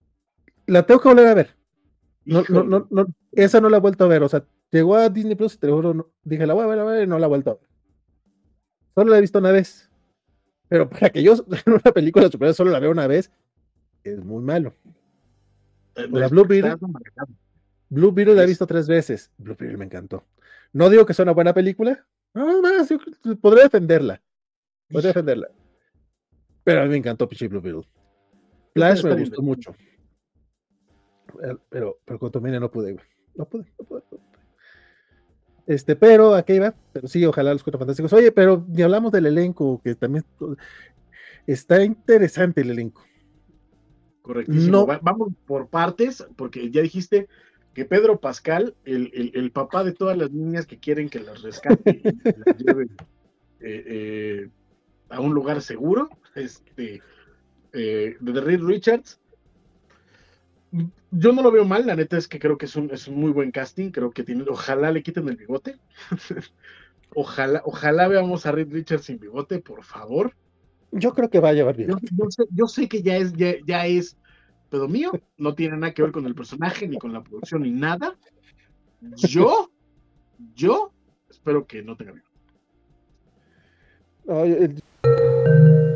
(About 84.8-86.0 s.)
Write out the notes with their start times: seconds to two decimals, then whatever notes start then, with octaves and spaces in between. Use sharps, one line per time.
85.04 C3 A#4
85.18 A#4
85.25 C3
85.46 D#3
85.67 D#3